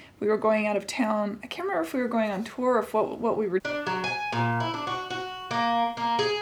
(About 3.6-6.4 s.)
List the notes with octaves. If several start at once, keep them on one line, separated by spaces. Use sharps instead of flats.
D4
F#3
G#5
A#2
E4
D4
F#4
F#4
A#3
A#3
G#4